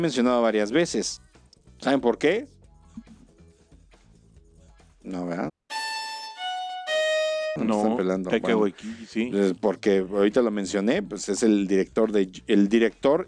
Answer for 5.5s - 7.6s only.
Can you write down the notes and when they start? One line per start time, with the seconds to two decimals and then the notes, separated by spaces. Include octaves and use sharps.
5.70 A5
6.37 F#5
6.87 D#5